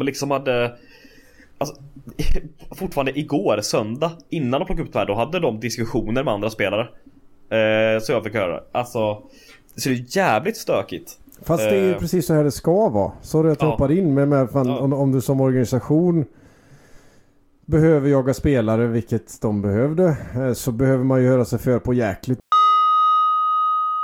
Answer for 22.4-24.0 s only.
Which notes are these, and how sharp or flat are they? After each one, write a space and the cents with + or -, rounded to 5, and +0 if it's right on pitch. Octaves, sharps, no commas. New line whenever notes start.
D#6 +10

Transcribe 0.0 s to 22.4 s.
liksom hade Alltså, fortfarande igår, söndag, innan de plockade upp det här, då hade de diskussioner med andra spelare. Eh, så jag fick höra. Alltså, så det är jävligt stökigt. Fast det är ju eh, precis så här det ska vara. Sorry att jag ja. hoppar in med, med fan, ja. om, om, du som organisation behöver jaga spelare, vilket de behövde, eh, så behöver man ju höra sig för på jäkligt